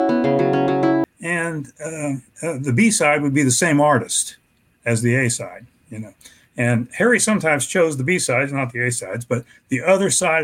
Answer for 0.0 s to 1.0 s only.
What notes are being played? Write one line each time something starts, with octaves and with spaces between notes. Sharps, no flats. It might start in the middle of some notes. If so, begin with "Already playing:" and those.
Already playing: C#4 E4 F#4
B3
C#3
F#3
C#4
F#3
E4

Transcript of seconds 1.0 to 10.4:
and uh, uh the B side would be the same artist as the A side, you know. And Harry sometimes chose the B sides, not the A sides, but the other side